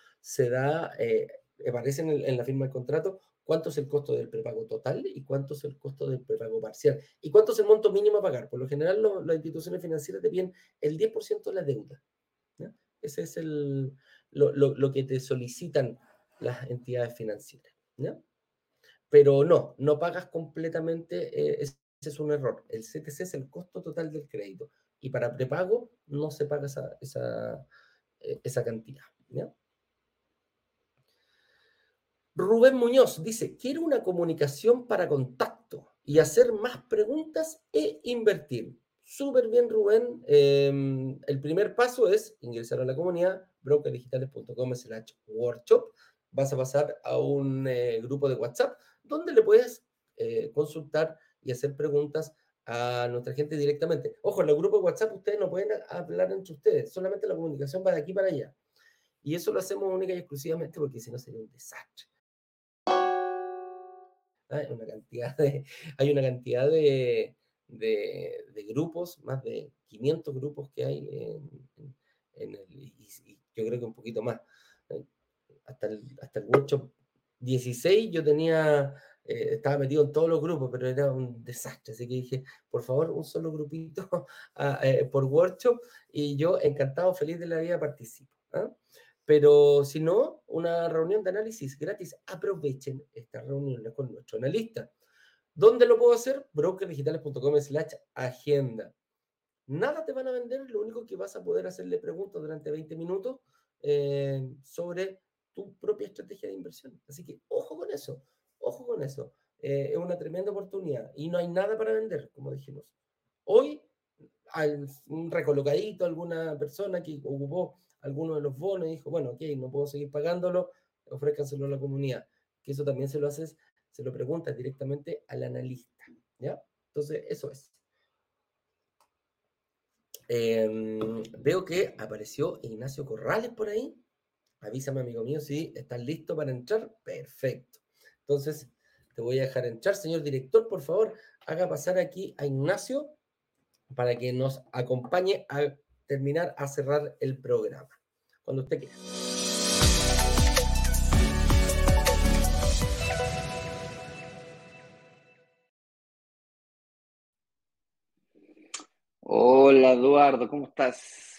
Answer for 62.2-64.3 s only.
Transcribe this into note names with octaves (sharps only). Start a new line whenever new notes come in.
F#4 G4 C#5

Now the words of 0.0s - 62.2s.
se da, eh, aparece en, la firma del contrato cuánto es el costo del prepago total y cuánto es el costo del prepago parcial y cuánto es el monto mínimo a pagar. Por lo general, las instituciones financieras te piden el 10% de la deuda. Ese es el, lo, que te solicitan las entidades financieras. Pero no, no pagas completamente, eh, ese es un error. El CTC es el costo total del crédito y para prepago no se paga esa, esa, eh, esa cantidad. Rubén Muñoz dice, quiero una comunicación para contacto y hacer más preguntas e invertir. Súper bien, Rubén. Em, el primer paso es ingresar a la comunidad brokerdigitales.com slash workshop. Vas a pasar a un eh, grupo de WhatsApp donde le puedes eh, consultar y hacer preguntas a nuestra gente directamente. Ojo, en el grupo de WhatsApp ustedes no pueden hablar entre ustedes, solamente la comunicación va de aquí para allá. Y eso lo hacemos única y exclusivamente porque si no sería un desastre.